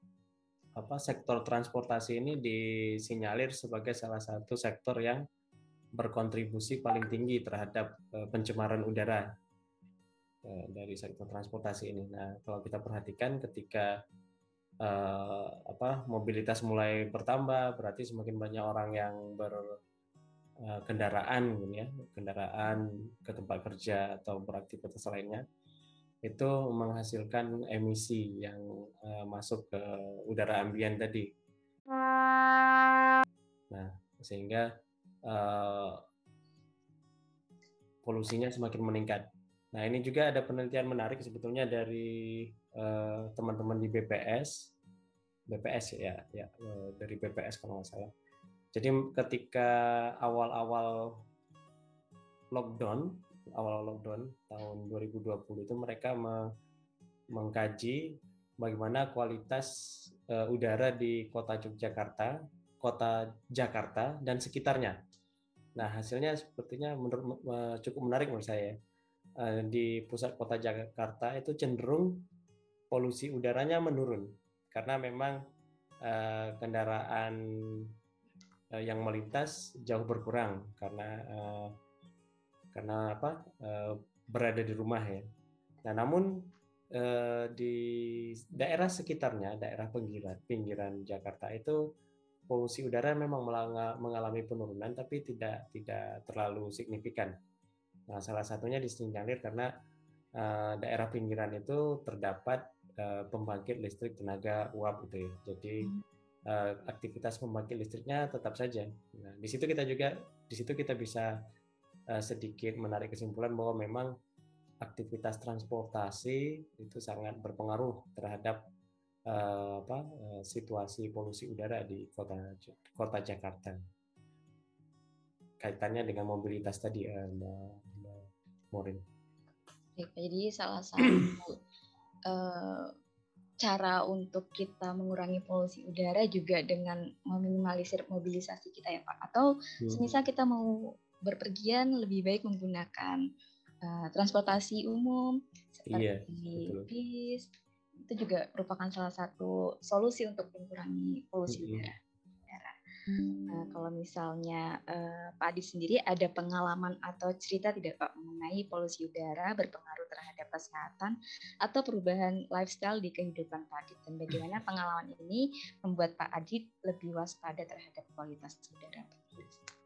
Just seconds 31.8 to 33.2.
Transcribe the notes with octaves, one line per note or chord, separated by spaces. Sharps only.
C4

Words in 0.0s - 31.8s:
apa sektor transportasi ini disinyalir sebagai salah satu sektor yang berkontribusi paling tinggi terhadap uh, pencemaran udara uh, dari sektor transportasi ini. Nah, kalau kita perhatikan ketika uh, apa mobilitas mulai bertambah, berarti semakin banyak orang yang berkendaraan, uh, ya, kendaraan ke tempat kerja atau beraktivitas lainnya, itu menghasilkan emisi yang uh, masuk ke udara ambien tadi.